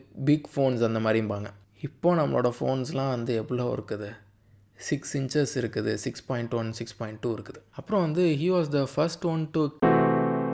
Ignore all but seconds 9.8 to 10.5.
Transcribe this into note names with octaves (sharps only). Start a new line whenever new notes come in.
C3 E3 A3 C4 F#4